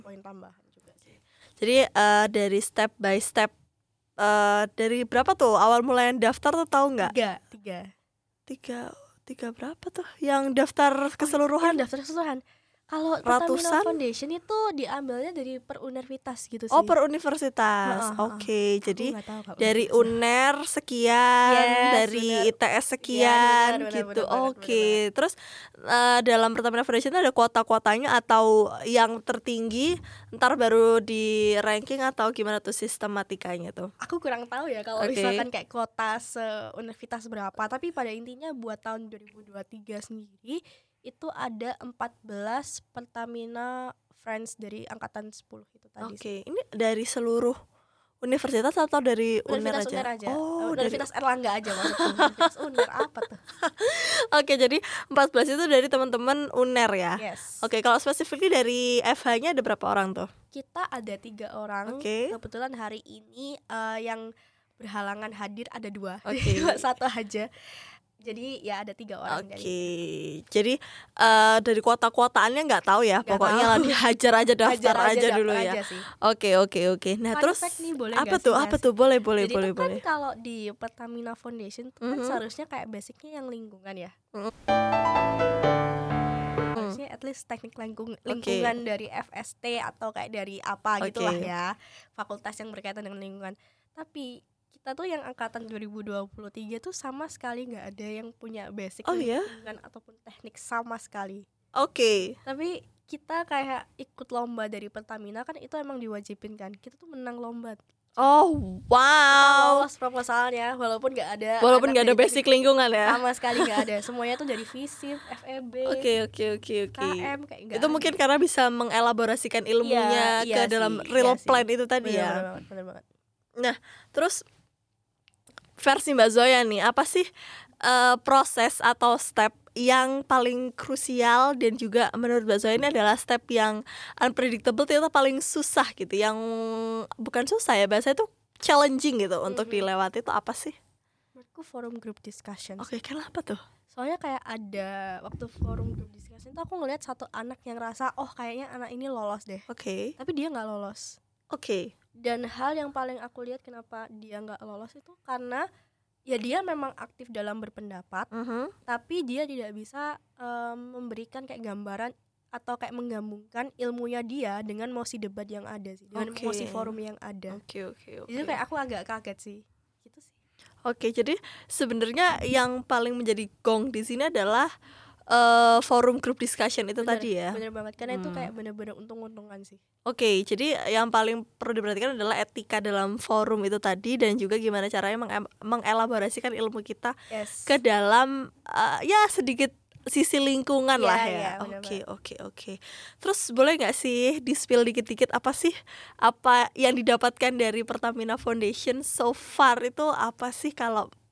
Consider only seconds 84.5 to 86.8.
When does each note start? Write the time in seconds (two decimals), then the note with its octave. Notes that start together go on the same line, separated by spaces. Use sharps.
84.68 A2 D5 G5
84.92 E5 A5
85.05 B5
85.15 A1 E5 A5
85.39 B4 E5
85.63 D3 D5 G5
86.10 D2
86.58 D3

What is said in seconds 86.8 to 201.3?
harusnya at least teknik lingkung lingkungan dari FST atau kayak dari apa Oke. gitulah ya fakultas yang berkaitan dengan lingkungan tapi kita tuh yang angkatan 2023 tuh sama sekali nggak ada yang punya basic Oh, iya? lingkungan ataupun teknik sama sekali Oke. tapi kita kayak ikut lomba dari Pertamina kan itu emang diwajibin kan kita tuh menang lomba Oh, wow. lolos proposalnya walaupun nggak ada Walaupun nggak ada basic lingkungan ya. sama sekali nggak ada semuanya tuh dari FISIP, FEB, Oke, oke, oke, oke. KM kayak Itu ada. mungkin karena bisa mengelaborasikan ilmunya Iya, ke iya dalam sih, real iya sih. plan itu tadi bener, ya. banget, bener banget. Terus versi Mbak Zoya nih, apa sih eh, proses atau step yang paling krusial dan juga menurut Mbak Zoya ini adalah step yang unpredictable itu paling susah gitu, yang bukan susah ya, bahasa itu challenging gitu untuk Mhm. dilewati itu apa sih? menurutku forum group discussion Oke, kenapa tuh? soalnya kayak ada waktu forum group discussion tuh aku ngeliat satu anak yang rasa oh kayaknya anak ini lolos deh Oke, tapi dia nggak lolos oke, dan hal yang paling aku lihat kenapa dia nggak lolos itu karena ya dia memang aktif dalam berpendapat Mhm. tapi dia tidak bisa em, memberikan kayak gambaran atau kayak menggabungkan ilmunya dia dengan mosi debat yang ada sih dengan Oke. mosi forum yang ada Oke oke oke. itu kayak aku agak kaget sih gitu sih Oke, jadi sebenarnya yang paling menjadi gong di sini adalah eh, forum group discussion itu Bener, tadi ya. bener banget karena itu Hmm. kayak bener-bener untung-untungan sih Oke, jadi yang paling perlu diperhatikan adalah etika dalam forum itu tadi dan juga gimana caranya mengem- mengelaborasikan ilmu kita yes ke dalam eh, ya sedikit sisi lingkungan Iya, lah iya, ya. benar Oke, oke, oke. Terus boleh nggak sih di-spill dikit-dikit apa sih apa yang didapatkan dari Pertamina Foundation so far itu apa sih kalau